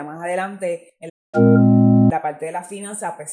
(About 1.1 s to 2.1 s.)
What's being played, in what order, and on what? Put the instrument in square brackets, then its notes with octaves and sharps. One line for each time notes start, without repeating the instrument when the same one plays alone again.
[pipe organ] A#2 G#3 C4 A#4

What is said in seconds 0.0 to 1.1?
más adelante, en